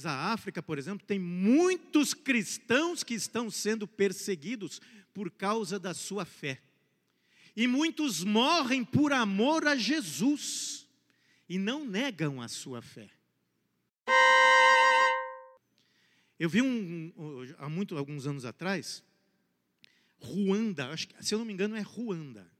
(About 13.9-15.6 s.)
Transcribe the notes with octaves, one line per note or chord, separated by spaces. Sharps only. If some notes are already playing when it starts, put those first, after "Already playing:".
C5 A#5 B5